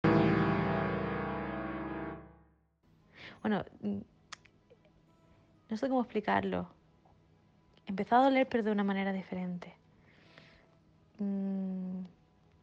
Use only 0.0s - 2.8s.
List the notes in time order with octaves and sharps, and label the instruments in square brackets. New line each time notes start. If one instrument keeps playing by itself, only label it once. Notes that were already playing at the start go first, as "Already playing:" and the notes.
[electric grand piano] C#2 A2 D#3 E3 G3